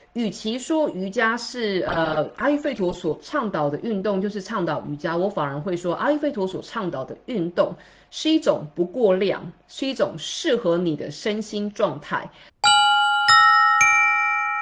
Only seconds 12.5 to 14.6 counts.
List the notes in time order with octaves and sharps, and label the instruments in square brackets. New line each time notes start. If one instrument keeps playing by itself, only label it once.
[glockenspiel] G#5 F6 F#7
E6 A#6
D7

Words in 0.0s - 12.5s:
与其说瑜伽是呃阿育吠陀所倡导的运动，就是倡导瑜伽，我反而会说阿育吠陀所倡导的运动。是一种不过量，是一种适合你的身心状态